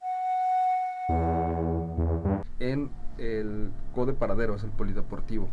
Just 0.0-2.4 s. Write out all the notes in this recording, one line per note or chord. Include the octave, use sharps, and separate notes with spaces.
F#5
E2
E2
G2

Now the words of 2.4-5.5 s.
en el Code Paradero, es el polideportivo.